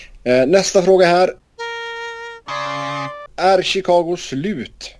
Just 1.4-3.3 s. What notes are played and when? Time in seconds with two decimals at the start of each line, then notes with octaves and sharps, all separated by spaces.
1.58 A#4
2.48 C#3 D5 C6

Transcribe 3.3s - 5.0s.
Är Chicago slut?